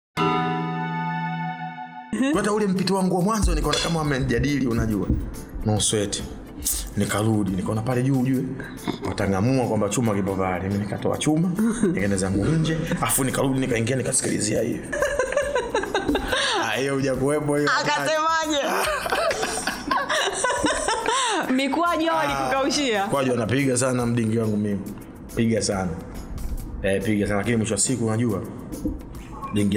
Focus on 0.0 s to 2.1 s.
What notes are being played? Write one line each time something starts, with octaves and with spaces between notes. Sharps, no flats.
E3 B3 D#4 G4 G#4 F#5 A5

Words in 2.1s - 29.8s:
Hata ule mpito wangu wa mwanzo nikaona kama wamenijadili unajua. Na usweti nikarudi nikaona pale juu ujue. Watangamua kwamba chuma kipo pale. Mi nikatoa chuma nikaenda zangu nje afu nikarudi nikaingia nikasikilizia hivi hiyo hujakuwepo hiyo akasemaje? Mikwaju au alikukaushia Mikwaju anapiga sana mdingi wangu mimi. Piga sana. Eh, piga sana. Lakini mwisho wa siku unajua dingi